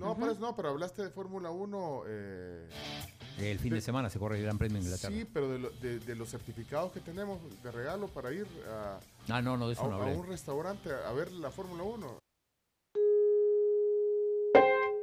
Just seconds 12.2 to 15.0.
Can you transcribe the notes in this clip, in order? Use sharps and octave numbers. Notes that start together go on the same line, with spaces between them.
G#4
C5 G5